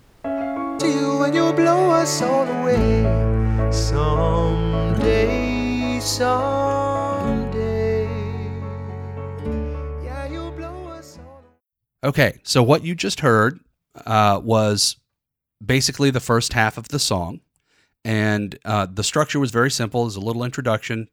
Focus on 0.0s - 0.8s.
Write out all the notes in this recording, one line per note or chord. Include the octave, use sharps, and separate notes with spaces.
C#4 E5
F5
E4 C#6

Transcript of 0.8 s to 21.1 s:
to you, and you'll blow us all away. Someday, someday. Okay, so what you just heard uh, was basically the first half of the song, and uh, the structure was very simple. Was a little introduction,